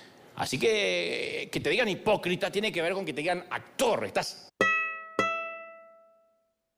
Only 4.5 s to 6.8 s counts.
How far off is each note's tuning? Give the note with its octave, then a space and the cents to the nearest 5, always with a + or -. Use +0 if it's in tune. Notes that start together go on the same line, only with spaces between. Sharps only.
E5 -30
E5 +5